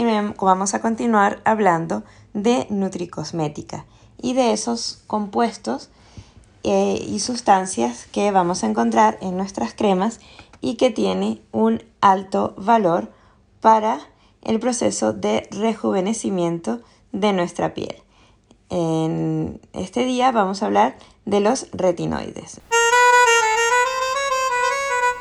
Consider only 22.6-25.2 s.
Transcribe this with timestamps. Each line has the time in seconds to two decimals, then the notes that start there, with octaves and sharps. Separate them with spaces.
22.72 A#4
22.92 B4
23.11 B4
23.26 A#4
23.41 A4
23.56 A#4
23.70 B4
23.85 C5
24.00 C5
24.15 C#5
24.30 C5
24.50 B4
24.62 C5
24.70 C#5
24.90 B4
25.01 B4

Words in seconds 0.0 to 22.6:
vamos a continuar hablando de nutricosmética y de esos compuestos eh, y sustancias que vamos a encontrar en nuestras cremas y que tiene un alto valor para el proceso de rejuvenecimiento de nuestra piel. En este día vamos a hablar de los retinoides.